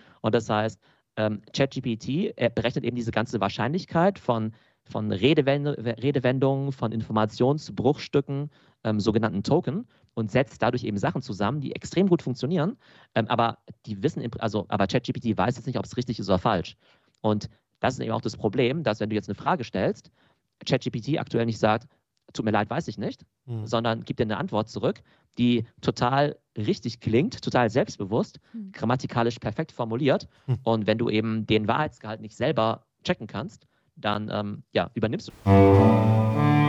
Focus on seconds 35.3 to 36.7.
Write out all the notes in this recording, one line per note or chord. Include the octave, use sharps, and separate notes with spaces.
G2
A2
D3